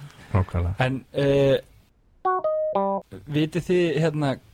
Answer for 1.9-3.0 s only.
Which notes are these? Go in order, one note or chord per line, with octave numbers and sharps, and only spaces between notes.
F#4
D#5
G3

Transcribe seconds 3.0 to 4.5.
vitið þið hérna